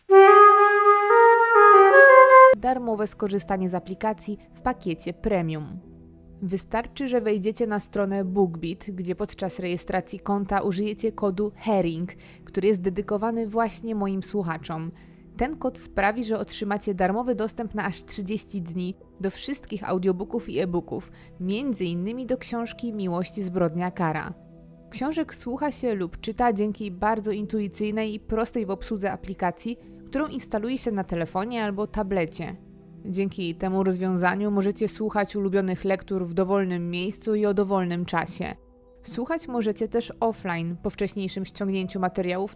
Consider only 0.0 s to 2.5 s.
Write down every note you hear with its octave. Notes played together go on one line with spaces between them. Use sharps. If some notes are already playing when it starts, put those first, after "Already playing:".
G4
G#4
G#4
G#4
A#4
A#4
G#4
G4
C#5
C5
C5